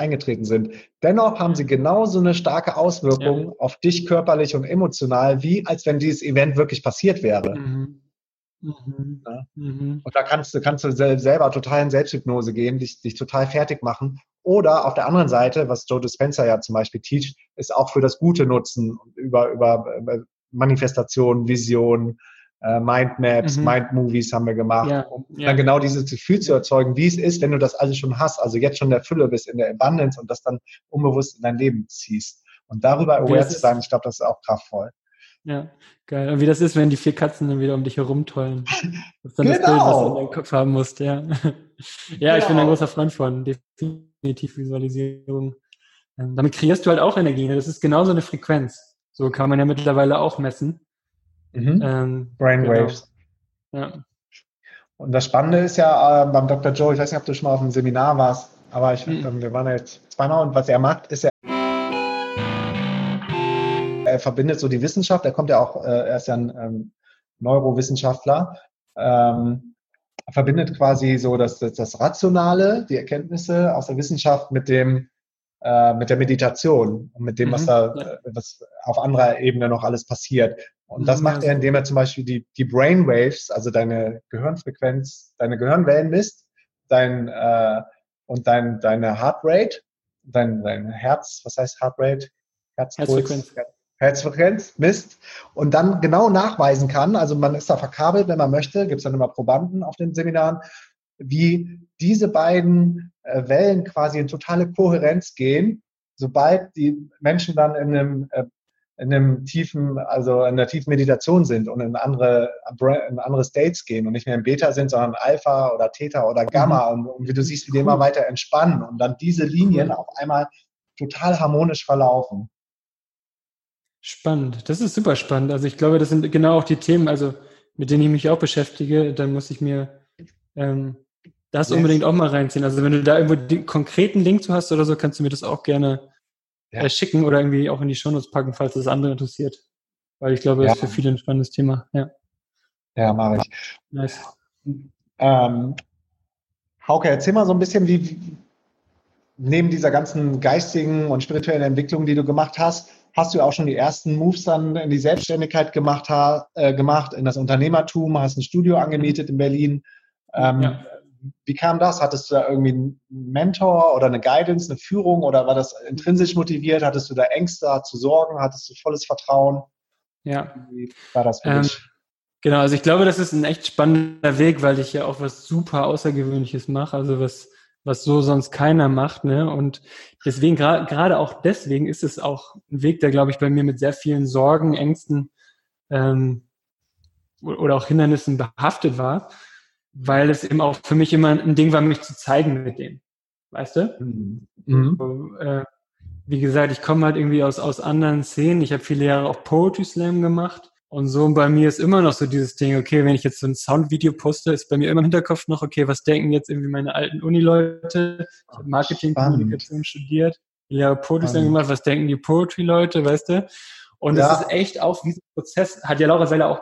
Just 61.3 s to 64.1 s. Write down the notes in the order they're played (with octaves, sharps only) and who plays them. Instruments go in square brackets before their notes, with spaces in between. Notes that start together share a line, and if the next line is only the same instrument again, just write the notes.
[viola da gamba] G3 C4 E4
[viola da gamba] B4 [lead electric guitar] G#5
[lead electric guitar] E2 A2
C#3 G3
[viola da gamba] C3 F4 G4 [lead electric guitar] D#3 A5